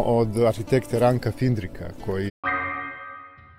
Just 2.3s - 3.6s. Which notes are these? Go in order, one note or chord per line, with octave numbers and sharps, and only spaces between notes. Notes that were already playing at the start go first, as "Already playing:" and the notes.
D6 D#6 G6 A#6 C7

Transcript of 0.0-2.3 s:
od arhitekte Ranka Findrika, koji